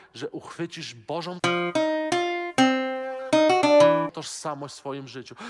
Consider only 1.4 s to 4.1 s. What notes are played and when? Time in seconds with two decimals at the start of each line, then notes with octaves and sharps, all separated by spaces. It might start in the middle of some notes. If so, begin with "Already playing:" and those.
1.44 F3
1.75 D#4
2.12 F4
2.58 C4
3.33 D#4
3.49 F#4
3.63 D4
3.80 E3